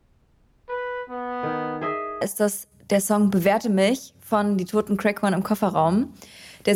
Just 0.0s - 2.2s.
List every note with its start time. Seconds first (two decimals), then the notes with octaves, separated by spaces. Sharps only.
0.69 B4
1.09 B3
1.43 D#3
1.81 G#4 D#5 E5